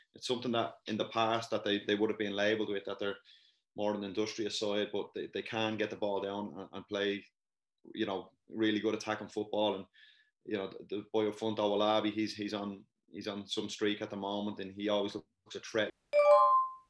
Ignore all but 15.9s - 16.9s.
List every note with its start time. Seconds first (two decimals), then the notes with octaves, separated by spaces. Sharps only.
16.13 D5
16.19 D6
16.25 G#5
16.31 C6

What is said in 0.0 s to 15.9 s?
it's something that in the past that they, they would have been labelled with that they're more an industrious side, but they, they can get the ball down and, and play, you know, really good attacking football. And you know, the, the boy up front, Owolabi, he's he's on he's on some streak at the moment, and he always looks a threat.